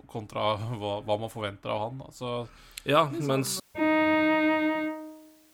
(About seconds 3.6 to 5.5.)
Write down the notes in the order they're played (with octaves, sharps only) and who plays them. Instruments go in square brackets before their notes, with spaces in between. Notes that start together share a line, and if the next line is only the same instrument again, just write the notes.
[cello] D#4